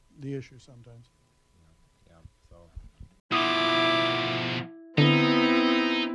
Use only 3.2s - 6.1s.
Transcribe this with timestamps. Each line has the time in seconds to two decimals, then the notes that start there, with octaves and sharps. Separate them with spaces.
3.32 B2 F3 E4 D6 D#6
4.98 D3 B3 C4 D#4 E4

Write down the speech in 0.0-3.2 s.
the issue sometimes? Yeah. So